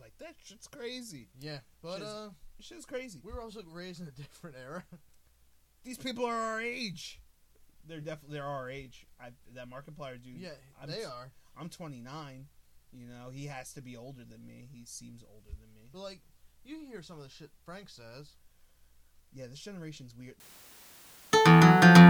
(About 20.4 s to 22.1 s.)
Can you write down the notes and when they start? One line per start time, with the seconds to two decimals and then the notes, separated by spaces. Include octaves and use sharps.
21.33 A4
21.45 E2
21.62 F#3
21.82 F3
21.95 F2